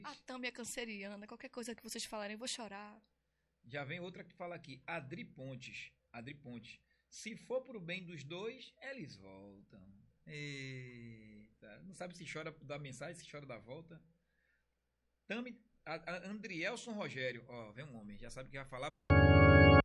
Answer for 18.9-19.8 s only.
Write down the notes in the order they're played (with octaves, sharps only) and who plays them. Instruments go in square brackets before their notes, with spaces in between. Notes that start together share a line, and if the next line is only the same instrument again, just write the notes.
[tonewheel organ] E2 G2 D3 C#4 C#5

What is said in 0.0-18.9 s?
A Thumb é canceriana. Qualquer coisa que vocês falarem, eu vou chorar. Já vem outra que fala aqui. Adri Pontes. Adri Pontes. Se for pro bem dos dois, eles voltam. Eita, não sabe se chora da mensagem, se chora da volta. Tami, a, a Andrielson Rogério, ó, vem um homem, já sabe o que vai falar,